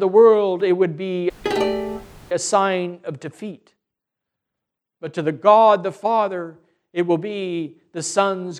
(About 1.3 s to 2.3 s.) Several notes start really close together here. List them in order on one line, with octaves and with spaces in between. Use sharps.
G#4 G4 A3 D5